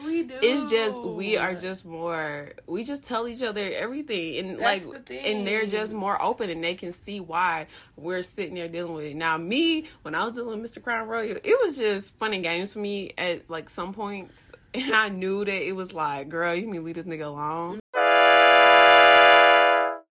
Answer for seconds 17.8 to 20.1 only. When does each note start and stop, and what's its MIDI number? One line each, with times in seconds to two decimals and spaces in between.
17.96 19.96 64
17.96 19.96 68
17.96 19.96 71
17.96 19.96 74
17.96 19.96 77